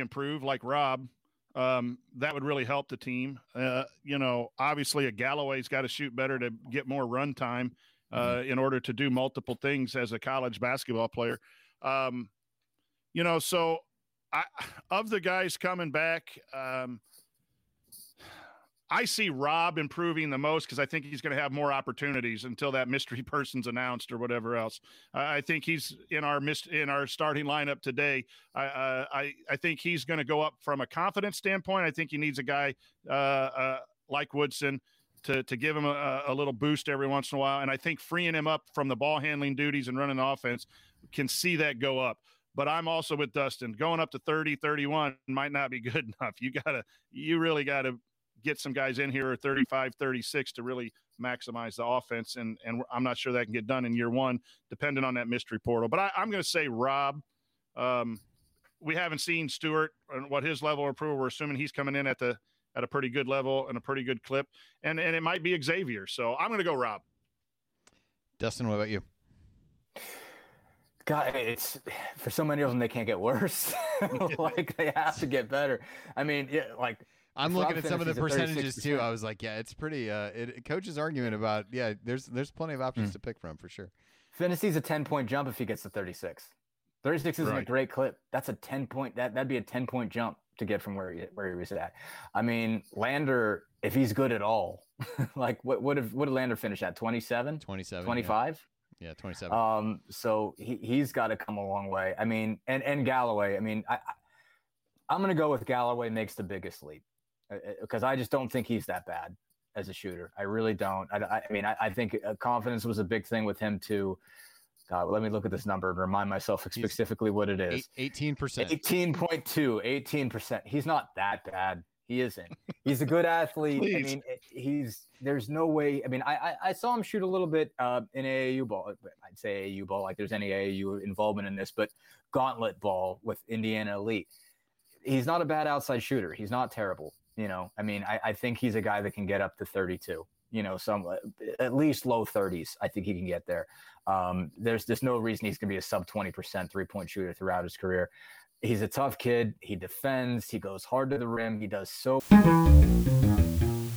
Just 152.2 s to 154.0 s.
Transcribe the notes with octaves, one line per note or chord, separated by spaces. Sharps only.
G#3
E3
D2
A#1
C3
G#2
E2
A#2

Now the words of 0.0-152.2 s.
improve, like Rob. Um, that would really help the team. Uh, you know, obviously a Galloway's got to shoot better to get more run time uh, mm-hmm. in order to do multiple things as a college basketball player. Um, you know, so I, of the guys coming back, um, I see Rob improving the most because I think he's going to have more opportunities until that mystery person's announced or whatever else. I think he's in our in our starting lineup today. I uh, I, I think he's going to go up from a confidence standpoint. I think he needs a guy uh, uh, like Woodson to to give him a, a, little boost every once in a while. And I think freeing him up from the ball handling duties and running the offense can see that go up. But I'm also with Dustin. Going up to 30, 31 might not be good enough. You gotta, you really gotta get some guys in here at 35, 36 to really maximize the offense. And, and I'm not sure that can get done in year one, depending on that mystery portal. But I, am going to say Rob. Um, we haven't seen Stewart and what his level of approval. We're assuming he's coming in at the at a pretty good level and a pretty good clip, and and it might be Xavier. So I'm going to go Rob. Dustin, what about you? God, it's for so many of them they can't get worse. like they have to get better. I mean, yeah, like I'm looking at some of the percentages too. I was like, yeah, it's pretty. Uh, it, coach's argument about yeah, there's there's plenty of options mm. to pick from for sure. Phinisee's a 10 point jump if he gets to 36. 36 isn't right. a great clip. That's a 10 point. That that'd be a 10 point jump to get from where he where he was at. I mean, Lander, if he's good at all, like what would have what did Lander finish at? 27, 27, 25. Yeah. yeah 27. Um, so he, he's got to come a long way. I mean, and, and Galloway, I mean, I, I I'm going to go with Galloway makes the biggest leap because I just don't think he's that bad as a shooter. I really don't. I, I mean, I, I, think uh, confidence was a big thing with him too. God, let me look at this number and remind myself specifically what it is. 18%. 18.2, 18%. He's not that bad. He isn't. He's a good athlete. I mean, he's there's no way. I mean, I I, I saw him shoot a little bit uh, in AAU ball. I'd say AAU ball, like there's any AAU involvement in this, but gauntlet ball with Indiana Elite. He's not a bad outside shooter. He's not terrible. You know, I mean, I, I think he's a guy that can get up to 32 you know, some at least low 30s. I think he can get there. Um, there's there's no reason he's going to be a sub 20% three point shooter throughout his career. He's a tough kid. He defends. He goes hard to the rim. He does so